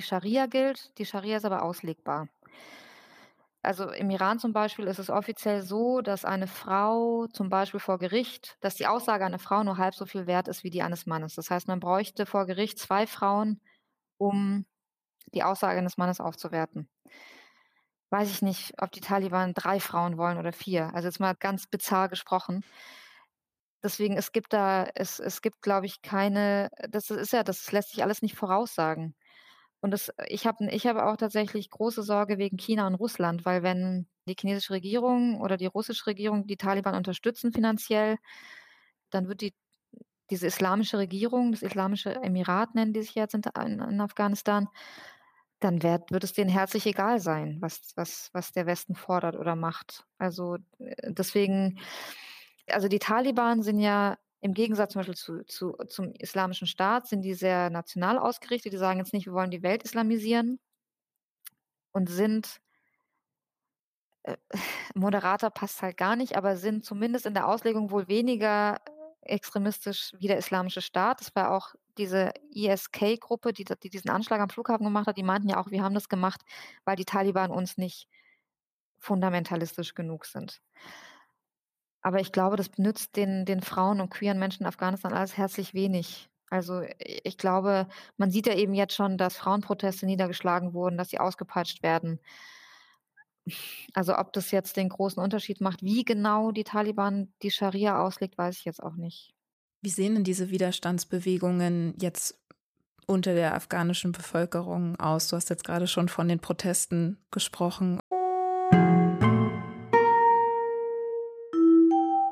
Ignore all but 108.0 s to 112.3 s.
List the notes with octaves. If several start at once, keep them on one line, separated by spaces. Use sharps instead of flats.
F#4
F3 E4 G#4
A#2 A3 C6
A#4
E4
G5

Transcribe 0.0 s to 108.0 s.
Scharia gilt, die Scharia ist aber auslegbar. Also im Iran zum Beispiel ist es offiziell so, dass eine Frau zum Beispiel vor Gericht, dass die Aussage einer Frau nur halb so viel wert ist wie die eines Mannes. Das heißt, man bräuchte vor Gericht zwei Frauen, um die Aussage eines Mannes aufzuwerten. Weiß ich nicht, ob die Taliban drei Frauen wollen oder vier. Also jetzt mal ganz bizarr gesprochen. Deswegen, es gibt da, es, es gibt, glaube ich, keine, das ist ja, das lässt sich alles nicht voraussagen. Und das, ich habe ich hab auch tatsächlich große Sorge wegen China und Russland, weil wenn die chinesische Regierung oder die russische Regierung die Taliban unterstützen finanziell, dann wird die diese islamische Regierung, das islamische Emirat nennen die sich jetzt in, in Afghanistan, dann wird, wird es denen herzlich egal sein, was, was, was der Westen fordert oder macht. Also äh, deswegen, also die Taliban sind ja im Gegensatz zum Beispiel zu, zu, zum islamischen Staat, sind die sehr national ausgerichtet. Die sagen jetzt nicht, wir wollen die Welt islamisieren und sind äh, moderater passt halt gar nicht, aber sind zumindest in der Auslegung wohl weniger extremistisch wie der Islamische Staat. Das war auch diese ISK-Gruppe, die, die diesen Anschlag am Flughafen gemacht hat. Die meinten ja auch, wir haben das gemacht, weil die Taliban uns nicht fundamentalistisch genug sind. Aber ich glaube, das nützt den, den Frauen und queeren Menschen in Afghanistan alles herzlich wenig. Also ich glaube, man sieht ja eben jetzt schon, dass Frauenproteste niedergeschlagen wurden, dass sie ausgepeitscht werden. Also ob das jetzt den großen Unterschied macht, wie genau die Taliban die Scharia auslegt, weiß ich jetzt auch nicht. Wie sehen denn diese Widerstandsbewegungen jetzt unter der afghanischen Bevölkerung aus? Du hast jetzt gerade schon von den Protesten gesprochen